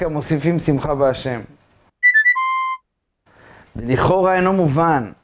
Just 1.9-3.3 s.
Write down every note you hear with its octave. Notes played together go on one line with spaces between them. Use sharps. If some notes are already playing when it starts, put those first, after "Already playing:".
B6
A6
B6
C6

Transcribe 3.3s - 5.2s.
לכאורה אינו מובן,